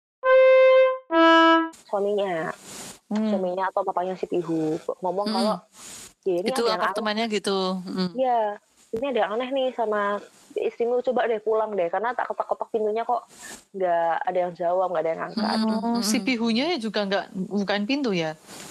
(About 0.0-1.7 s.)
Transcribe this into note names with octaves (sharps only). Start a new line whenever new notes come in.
C5
E4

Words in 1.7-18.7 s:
suaminya Hmm. suaminya atau papanya si Pihu ngomong Hmm. kalau ya ini Itu yang aneh apartemennya gitu. Hmm. Iya, ini ada yang aneh nih sama istrimu coba deh pulang deh karena tak ketok-ketok pintunya kok nggak ada yang jawab nggak ada yang angkat. Oh, si pihunya juga nggak bukain pintu ya?